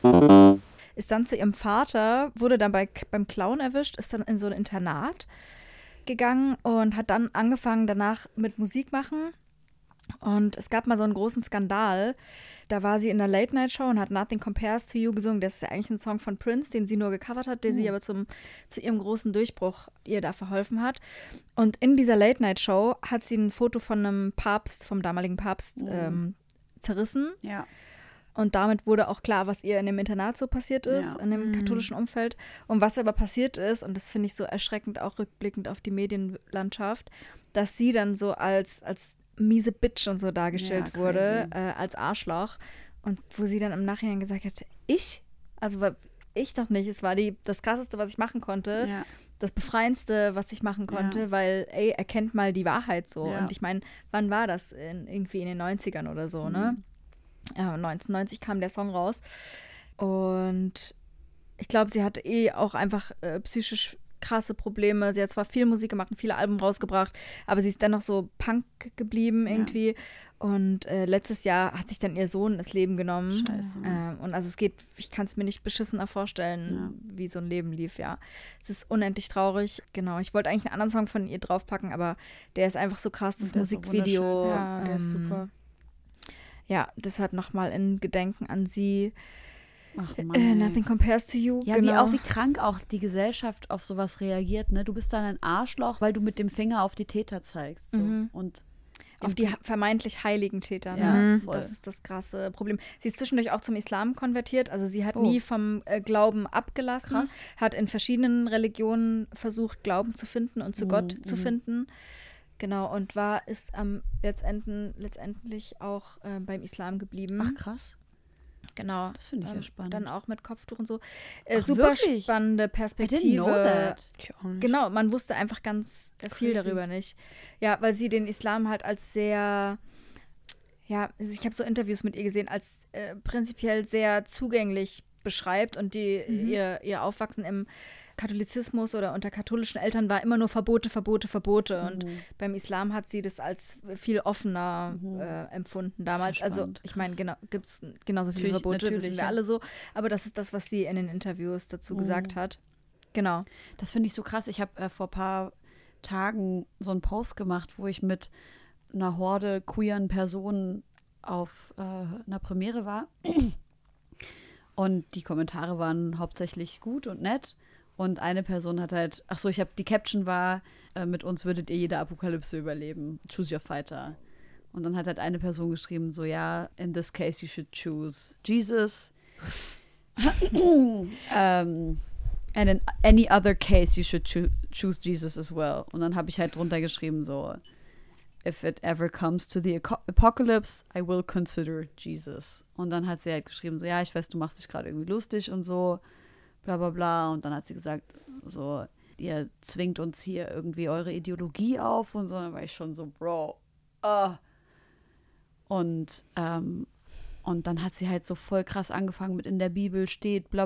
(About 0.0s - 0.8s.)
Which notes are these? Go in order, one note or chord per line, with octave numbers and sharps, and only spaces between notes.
B2
F2
D3
G2